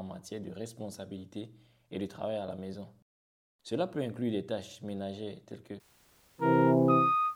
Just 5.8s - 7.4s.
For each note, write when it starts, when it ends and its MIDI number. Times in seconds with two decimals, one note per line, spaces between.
6.41 7.05 48
6.41 7.05 52
6.41 6.71 70
6.89 7.29 87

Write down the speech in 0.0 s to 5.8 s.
matière de responsabilité et de travail à la maison. Cela peut inclure des tâches ménagères telles que